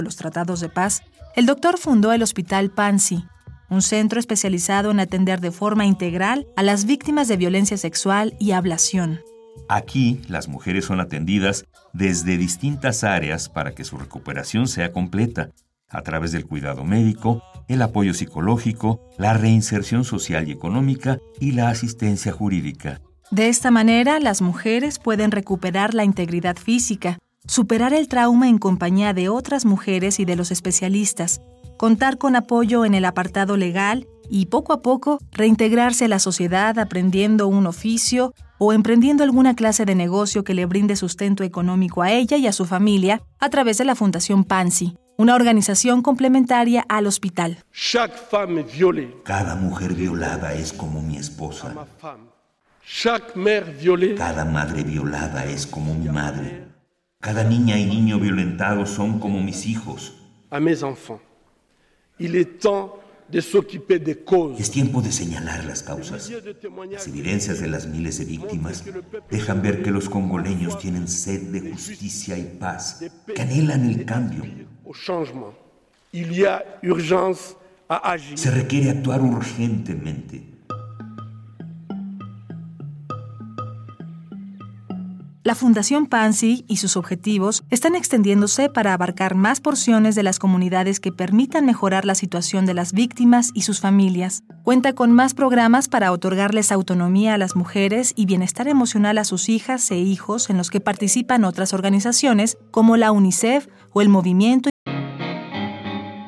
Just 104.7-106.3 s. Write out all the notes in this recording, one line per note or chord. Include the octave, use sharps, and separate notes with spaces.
C#3 F3 A#3 D#4
C#3 F3 A#3 D#4
G#2 G3 C#4
G#2 G3 C#4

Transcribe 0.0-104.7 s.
los tratados de paz, el doctor fundó el Hospital Pansy, un centro especializado en atender de forma integral a las víctimas de violencia sexual y ablación. Aquí, las mujeres son atendidas desde distintas áreas para que su recuperación sea completa, a través del cuidado médico, el apoyo psicológico, la reinserción social y económica y la asistencia jurídica. De esta manera, las mujeres pueden recuperar la integridad física, superar el trauma en compañía de otras mujeres y de los especialistas, contar con apoyo en el apartado legal y poco a poco reintegrarse a la sociedad aprendiendo un oficio o emprendiendo alguna clase de negocio que le brinde sustento económico a ella y a su familia a través de la Fundación Pansy, una organización complementaria al hospital. Cada mujer violada es como mi esposa. Cada madre violada es como mi madre. Cada niña y niño violentados son como mis hijos. Es tiempo de señalar las causas. Las evidencias de las miles de víctimas dejan ver que los congoleños tienen sed de justicia y paz, que anhelan el cambio. Se requiere actuar urgentemente. La Fundación Pansy y sus objetivos están extendiéndose para abarcar más porciones de las comunidades que permitan mejorar la situación de las víctimas y sus familias. Cuenta con más programas para otorgarles autonomía a las mujeres y bienestar emocional a sus hijas e hijos en los que participan otras organizaciones como la UNICEF o el Movimiento